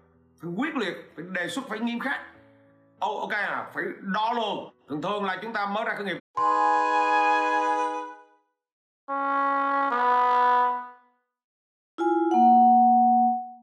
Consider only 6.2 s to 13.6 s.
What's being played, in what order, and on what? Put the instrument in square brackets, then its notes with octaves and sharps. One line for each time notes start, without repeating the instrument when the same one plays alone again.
[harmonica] D#4 G#4 B4 [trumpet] G#5 [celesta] C6
[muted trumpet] C#4
B3
[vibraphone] E4 F4 G#5
A#3 F#5